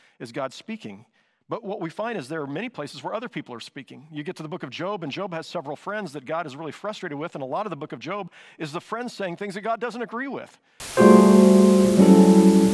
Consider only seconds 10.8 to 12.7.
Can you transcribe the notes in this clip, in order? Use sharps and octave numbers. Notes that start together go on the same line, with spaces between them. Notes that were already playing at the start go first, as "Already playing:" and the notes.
G3 A3 F4 F#4 G#4 C5
F#3 G3 C#4 E4 A4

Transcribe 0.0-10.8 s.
is God speaking. But what we find is there are many places where other people are speaking. You get to the book of Job, and Job has several friends that God is really frustrated with, and a lot of the book of Job is the friends saying things that God doesn't agree with